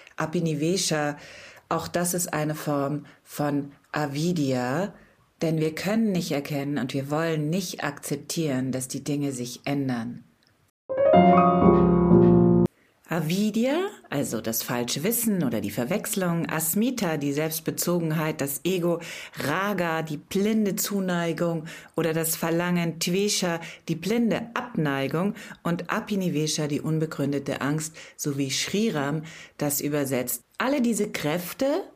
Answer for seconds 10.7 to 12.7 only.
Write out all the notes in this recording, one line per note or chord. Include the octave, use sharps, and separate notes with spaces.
C5
C#5
D#5
F#2 F3 F5
C#6
D#6
C#2 C3 F3 C#6
C2 A#2 F3